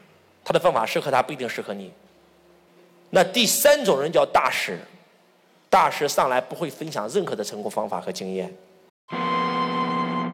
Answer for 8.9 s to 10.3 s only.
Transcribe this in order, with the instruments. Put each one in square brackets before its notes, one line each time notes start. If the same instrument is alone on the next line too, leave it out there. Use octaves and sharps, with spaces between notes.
[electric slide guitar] F3 A#3 B3 [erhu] C6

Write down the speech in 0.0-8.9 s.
他的方法适合他，不一定适合你。那第三种人叫大师，大师上来不会分享任何的成功方法和经验，